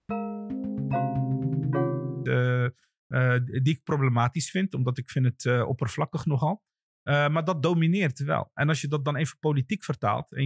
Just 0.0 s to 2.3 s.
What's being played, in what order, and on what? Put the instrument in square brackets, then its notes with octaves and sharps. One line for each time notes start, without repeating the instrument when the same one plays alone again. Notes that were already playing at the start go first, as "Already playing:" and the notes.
[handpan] G#3 [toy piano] A#4 F5 A#5
[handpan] C4
G#3
C#3
[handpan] C3 [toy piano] F#4 C5 F5 A#5
[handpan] C3
C#3
D#3
D#3
C3
[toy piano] C#4 F4 G#4 C#5 F#5